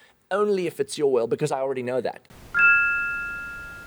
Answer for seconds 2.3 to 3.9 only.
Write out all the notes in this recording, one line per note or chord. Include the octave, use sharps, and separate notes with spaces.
F6 G#6 E7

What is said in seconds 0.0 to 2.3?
only if it's your will, because I already know that.